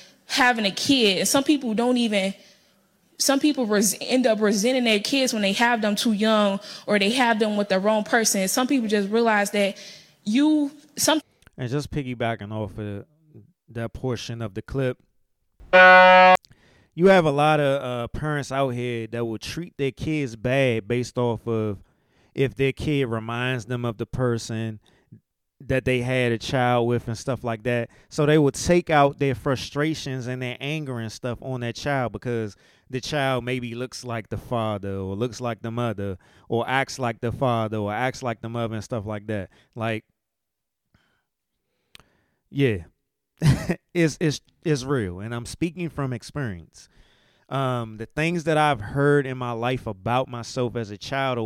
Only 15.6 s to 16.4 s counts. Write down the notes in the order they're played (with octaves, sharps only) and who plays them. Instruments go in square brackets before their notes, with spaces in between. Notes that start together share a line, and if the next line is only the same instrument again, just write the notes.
[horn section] F#3